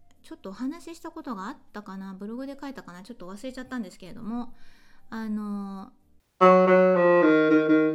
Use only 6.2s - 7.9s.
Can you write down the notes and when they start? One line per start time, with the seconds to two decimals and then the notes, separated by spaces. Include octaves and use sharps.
6.41 F#3
6.67 F#3
6.95 F3
7.22 D#3
7.51 D#3
7.69 D#3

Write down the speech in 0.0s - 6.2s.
ちょっとお話ししたことがあったかな、ブログで書いたかな、ちょっと忘れちゃったんですけれども、あの